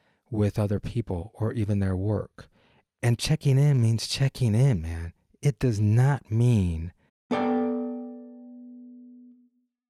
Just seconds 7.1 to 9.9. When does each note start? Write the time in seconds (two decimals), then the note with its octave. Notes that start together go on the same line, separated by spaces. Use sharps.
7.31 B3 A4 D5 G5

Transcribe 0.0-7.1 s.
with other people or even their work. And checking in means checking in, man. It does not mean